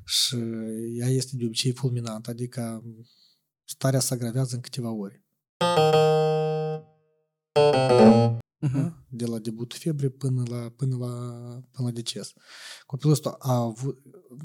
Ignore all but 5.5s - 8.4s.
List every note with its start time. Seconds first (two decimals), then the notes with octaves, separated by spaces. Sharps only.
5.61 F3
5.77 D#3
5.93 D#3
7.56 D3
7.73 C3
7.90 B2
7.99 A2
8.06 A#2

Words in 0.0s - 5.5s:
Și ea este de obicei fulminantă, adică starea se agravează în câteva ore